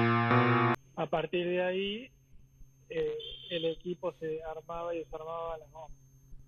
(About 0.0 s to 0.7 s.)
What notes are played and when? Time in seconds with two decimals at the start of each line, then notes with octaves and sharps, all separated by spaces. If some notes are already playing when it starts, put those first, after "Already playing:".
Already playing: A#2
0.31 B2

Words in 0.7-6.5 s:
a partir de ahí eh, el equipo se armaba y desarmaba las gomas